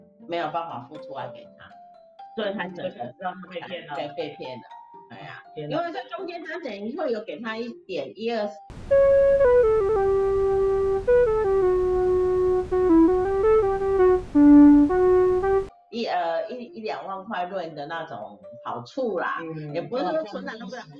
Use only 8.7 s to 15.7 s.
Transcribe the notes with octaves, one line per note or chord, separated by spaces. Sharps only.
C#5
C#5
B4
A4
G4
A4
G4
B4
A4
G4
F#4
F#4
E4
F#4
G4
A4
G4
G4
F#4
D4
F#4
G4